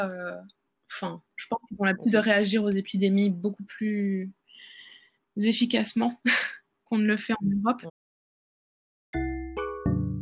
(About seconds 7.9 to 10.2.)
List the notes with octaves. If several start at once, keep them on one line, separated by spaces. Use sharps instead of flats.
C2 E4 F#5 A6 C7
G#4 B4 C#6 D6 F#6
E2 A2 C#3 F#3 D4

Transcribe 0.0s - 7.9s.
euh, Enfin, je pense qu'ils ont l'habitude de réagir aux épidémies beaucoup plus efficacement qu'on ne le fait en Europe, Ouais.